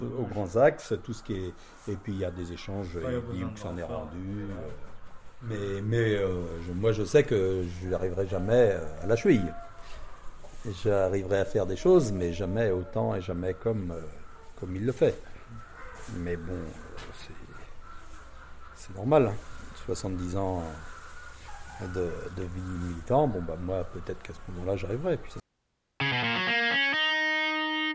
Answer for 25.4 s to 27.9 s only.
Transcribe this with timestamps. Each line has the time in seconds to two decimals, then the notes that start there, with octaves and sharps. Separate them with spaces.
26.01 C#3
26.13 B2
26.24 A#2
26.36 F#3
26.47 A#3
26.71 C#4
26.94 D#4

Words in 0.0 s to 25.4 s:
aux grands axes, tout ce qui est. Et puis il y a des échanges, il dit où que s'en est rendu. euh, Mais, mais euh, je- moi, je sais que je n'arriverai jamais à la cheville. J'arriverai à faire des choses, mais jamais autant et jamais comme, comme il le fait. Mais bon, c'est- c'est normal. hein. 70 ans de, de vie militant, bon bah moi peut-être qu'à ce moment-là j'arriverai, et puis ça